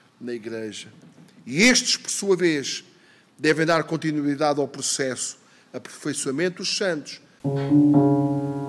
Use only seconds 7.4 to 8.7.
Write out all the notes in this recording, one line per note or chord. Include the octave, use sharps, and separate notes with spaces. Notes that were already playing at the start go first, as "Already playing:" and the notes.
C#3
D3
C#3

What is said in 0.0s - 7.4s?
na igreja. E estes, por sua vez, devem dar continuidade ao processo, aperfeiçoamento dos santos,